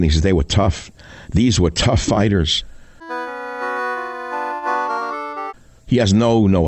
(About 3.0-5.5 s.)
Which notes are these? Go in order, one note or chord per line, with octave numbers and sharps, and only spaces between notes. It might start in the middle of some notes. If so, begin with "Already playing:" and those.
Already playing: E4
B3 B4
C#4
F#4
F4
D4
B3 F#4 B4
A#3 A#4
D4
A4
G4 A4